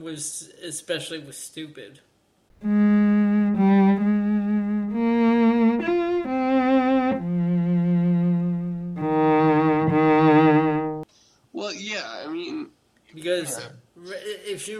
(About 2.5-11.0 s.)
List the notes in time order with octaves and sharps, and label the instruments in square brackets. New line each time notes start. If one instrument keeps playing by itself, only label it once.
[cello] G#3
G3
G#3
A#3
F4
C4
F3
D#3
D#3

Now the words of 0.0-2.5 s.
was especially was stupid